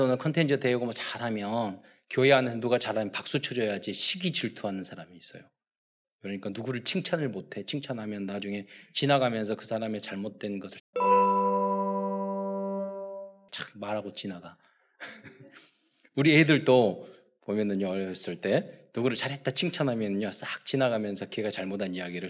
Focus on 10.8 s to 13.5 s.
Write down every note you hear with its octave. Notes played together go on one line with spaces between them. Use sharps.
G3 B4 B5